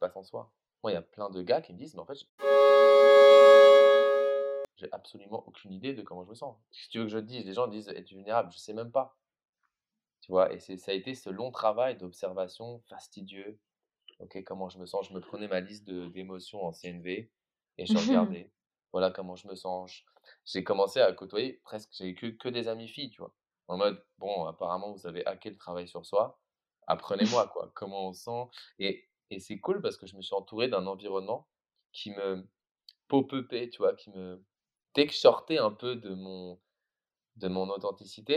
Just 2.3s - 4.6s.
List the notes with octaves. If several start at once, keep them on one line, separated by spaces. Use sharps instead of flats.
G#4 C#5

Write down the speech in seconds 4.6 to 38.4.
j'ai absolument aucune idée de comment je me sens. Si tu veux que je te dise, les gens disent être vulnérable, je sais même pas. Tu vois, et ça a été ce long travail d'observation fastidieux. Ok, comment je me sens? Je me prenais ma liste d'émotions en CNV et je regardais. voilà comment je me sens. J'ai commencé à côtoyer presque, j'ai eu que, que des amis filles, tu vois. En mode, bon, apparemment, vous avez hacké le travail sur soi. Apprenez-moi, quoi. Comment on sent? Et et c'est cool parce que je me suis entouré d'un environnement qui me pop tu vois, qui me dès que je sortais un peu de mon de mon authenticité,